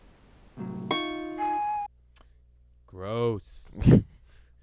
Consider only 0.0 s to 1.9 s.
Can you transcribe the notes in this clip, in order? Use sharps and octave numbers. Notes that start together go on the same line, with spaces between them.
C2 A2 F#3
D#4 F4 C#6
G#5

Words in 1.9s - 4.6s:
Gross.